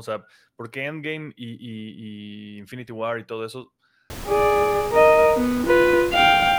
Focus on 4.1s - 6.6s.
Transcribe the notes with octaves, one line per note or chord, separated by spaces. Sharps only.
G#4 D5
A#4 D#5
B3
F4 B4
F5 G5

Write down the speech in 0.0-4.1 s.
O sea, porque Endgame y, Infinity War y todo eso,